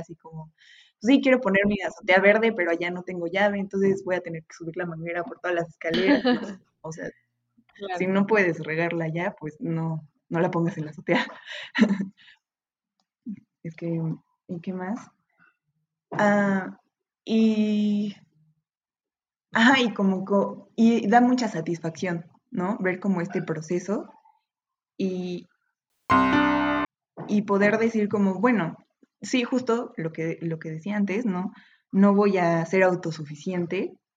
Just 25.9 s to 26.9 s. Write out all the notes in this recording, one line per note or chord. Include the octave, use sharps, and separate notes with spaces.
C2 C6
D4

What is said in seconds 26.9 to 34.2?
y poder decir como, bueno, sí, justo lo que, lo que decía antes, ¿no? No voy a ser autosuficiente